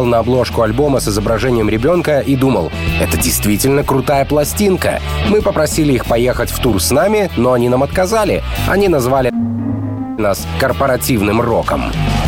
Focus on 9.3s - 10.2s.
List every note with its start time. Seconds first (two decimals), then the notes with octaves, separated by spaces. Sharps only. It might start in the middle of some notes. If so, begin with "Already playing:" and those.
Already playing: A#3
9.39 G#2
9.59 C#4
9.68 G#2 C4
9.77 C#4
9.83 C4
9.97 C4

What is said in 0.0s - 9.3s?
на обложку альбома с изображением ребенка и думал, это действительно крутая пластинка. Мы попросили их поехать в тур с нами, но они нам отказали. Они назвали